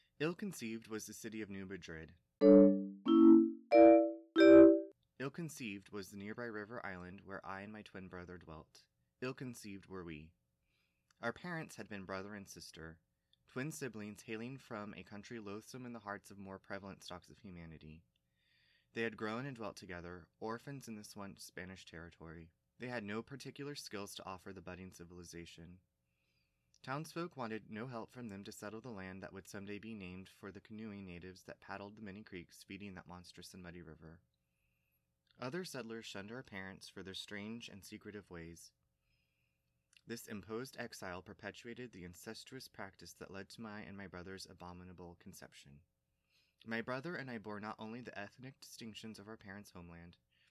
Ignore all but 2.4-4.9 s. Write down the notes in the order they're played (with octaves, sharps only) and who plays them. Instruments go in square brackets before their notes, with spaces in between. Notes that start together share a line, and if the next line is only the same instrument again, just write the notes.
[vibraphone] G3 D4 A4 C#5
A#3 C#4 E4
E4 A#4 D5 F5
E4 G4 D5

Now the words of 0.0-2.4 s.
Ill conceived was the city of New Madrid.